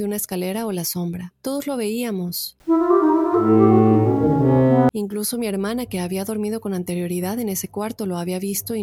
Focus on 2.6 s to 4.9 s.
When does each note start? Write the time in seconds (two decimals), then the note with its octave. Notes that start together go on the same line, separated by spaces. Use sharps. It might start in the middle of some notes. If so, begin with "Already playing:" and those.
2.67 E4
2.79 F4
2.90 G4
3.00 D#4
3.12 E4
3.24 F4
3.34 A2 A4
3.57 G4
3.68 F#4
3.90 D#4
4.01 B2 C#4
4.17 D#2 D#3
4.26 D2 D3
4.34 C3
4.67 B3